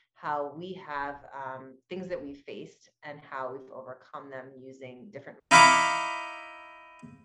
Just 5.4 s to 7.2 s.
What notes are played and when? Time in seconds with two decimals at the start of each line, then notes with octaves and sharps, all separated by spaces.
5.51 D#4 E4 F5 B5 C#6 D6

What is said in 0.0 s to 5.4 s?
how we have um, things that we've faced and how we've overcome them using different